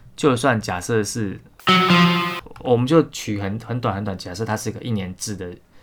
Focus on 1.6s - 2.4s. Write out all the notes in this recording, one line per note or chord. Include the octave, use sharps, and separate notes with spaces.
F#3
F3